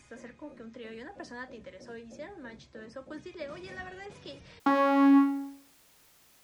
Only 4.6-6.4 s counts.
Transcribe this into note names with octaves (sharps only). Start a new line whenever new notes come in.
C#4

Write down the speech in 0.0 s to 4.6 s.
hacer como que un trío y una persona te interesó y hicieron match y todo eso, pues dile, oye, la verdad es que,